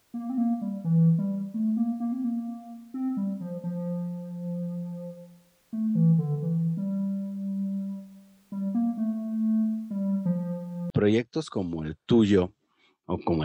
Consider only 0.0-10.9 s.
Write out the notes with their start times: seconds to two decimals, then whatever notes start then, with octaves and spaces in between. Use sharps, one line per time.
0.14 A#3
0.30 C4
0.38 A#3
0.61 G3
0.84 E3
1.18 G3
1.54 A3
1.77 A#3
2.00 A#3
2.12 C4
2.24 A#3
2.94 C4
3.17 G3
3.41 F3
3.64 F3
5.73 A3
5.95 E3
6.18 D3
6.42 E3
6.77 G3
8.52 G3
8.75 A#3
8.97 A3
9.90 G3
10.25 F3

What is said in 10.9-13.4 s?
proyectos como el tuyo, o como